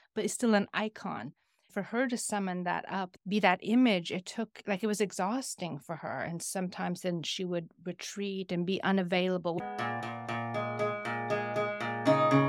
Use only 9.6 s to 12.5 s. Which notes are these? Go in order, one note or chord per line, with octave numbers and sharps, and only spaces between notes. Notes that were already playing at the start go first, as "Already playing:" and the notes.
Already playing: G#3 B3
A#2
A#2
A#2
G#3
G#3
A#2
G#3
G#3
A#2
C#3 D#4
C#3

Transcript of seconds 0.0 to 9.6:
but it's still an icon for her to summon that up, be that image, it took like it was exhausting for her. And sometimes then she would retreat and be unavailable.